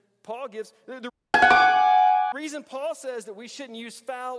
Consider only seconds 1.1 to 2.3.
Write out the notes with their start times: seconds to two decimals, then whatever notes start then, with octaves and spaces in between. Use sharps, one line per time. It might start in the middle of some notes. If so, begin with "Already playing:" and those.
1.34 G#5
1.42 F#5
1.50 D6